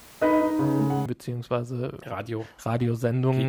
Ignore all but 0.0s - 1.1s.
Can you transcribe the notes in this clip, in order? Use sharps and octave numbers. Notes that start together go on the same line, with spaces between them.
D#4 B4 D#5
D#4
C#3
G#3
F#5